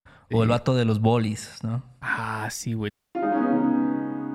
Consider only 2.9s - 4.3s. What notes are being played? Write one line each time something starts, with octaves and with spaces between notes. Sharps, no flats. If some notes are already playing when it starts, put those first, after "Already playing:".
F4
G#3 D#4
C#4
B3
D#4
C#3